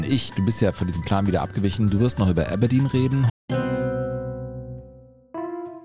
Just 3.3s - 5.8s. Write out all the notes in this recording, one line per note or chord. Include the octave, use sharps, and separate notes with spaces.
C2 B2 B3 C4 C6
E4 F4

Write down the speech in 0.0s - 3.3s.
Ich, du bist ja von diesem Plan wieder abgewichen, du wirst noch über Aberdeen reden